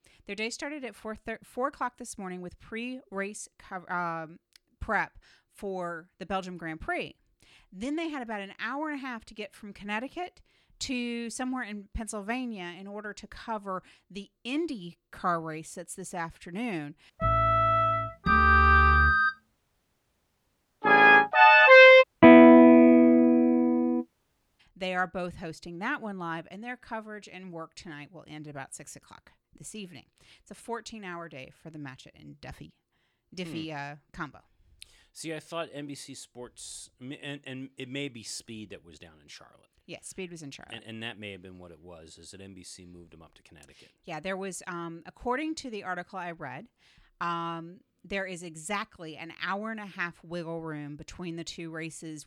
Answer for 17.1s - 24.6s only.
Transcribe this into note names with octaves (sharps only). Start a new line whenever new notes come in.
A1 E5
D2 G4 D#6 G6
A1 G3 D4 G#4 G#5
D#5 F#5 A5
C5
B3 E4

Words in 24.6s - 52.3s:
They are both hosting that one live, and their coverage and work tonight will end about six o'clock this evening. It's a 14 hour day for the Matchett and Duffy, Diffey uh, combo. See, I thought NBC Sports, and, and it may be Speed that was down in Charlotte. Yeah, Speed was in Charlotte. And, and that may have been what it was, is that NBC moved them up to Connecticut. Yeah, there was, um, according to the article I read, um, there is exactly an hour and a half wiggle room between the two races